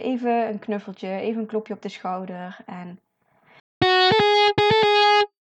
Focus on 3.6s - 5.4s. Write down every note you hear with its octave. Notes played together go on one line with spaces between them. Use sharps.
F#4
A4
G#4
G#4
A4
G#4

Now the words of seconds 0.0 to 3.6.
Even een knuffeltje, even een klopje op de schouder. En